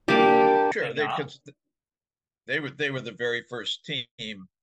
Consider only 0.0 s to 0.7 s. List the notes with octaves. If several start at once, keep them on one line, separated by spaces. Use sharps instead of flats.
G3 A#3 D4 G4